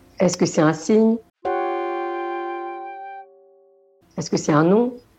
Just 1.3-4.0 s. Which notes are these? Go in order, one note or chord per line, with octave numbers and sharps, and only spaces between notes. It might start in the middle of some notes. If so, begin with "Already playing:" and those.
F4 G4 C#5 F#5 G5